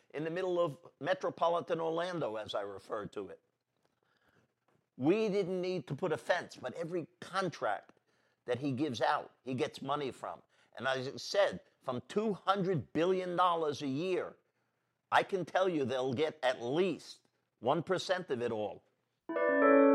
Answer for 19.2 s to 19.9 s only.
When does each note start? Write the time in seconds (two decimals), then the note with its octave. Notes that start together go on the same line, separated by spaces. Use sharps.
19.29 E4
19.36 B4 D5
19.49 C#4
19.62 A4 C#5
19.68 C#4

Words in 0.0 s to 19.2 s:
in the middle of metropolitan Orlando, as I refer to it. We didn't need to put a fence, but every contract that he gives out, he gets money from. And as I said, from $200 billion a year I can tell you they'll get at least 1% of it all.